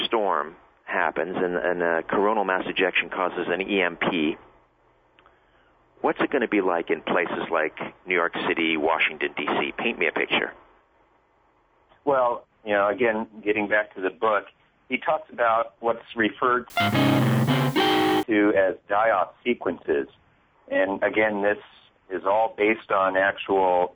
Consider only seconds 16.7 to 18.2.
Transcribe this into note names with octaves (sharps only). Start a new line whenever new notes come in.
G#2 F5
G#2 C3 C#4 D#4
A2 C3
C#3 B3 C4
D#4 F#4 G#4 G5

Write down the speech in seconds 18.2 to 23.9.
to as die-off sequences. And again, this is all based on actual